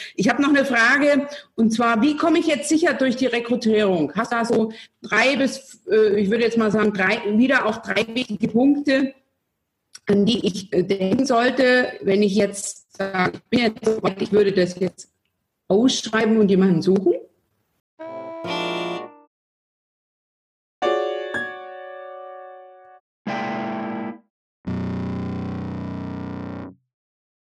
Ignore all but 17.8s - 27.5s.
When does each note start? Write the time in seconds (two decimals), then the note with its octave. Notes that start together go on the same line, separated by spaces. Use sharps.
18.00 A2 C3 E4
18.44 A#2 F3 G#3 D4 F#4 A#4
20.82 F4 F#4 G#4 C#5 D5
21.34 G#6
23.27 G#3 A#3 E4 D5 G5
24.67 F#2 B2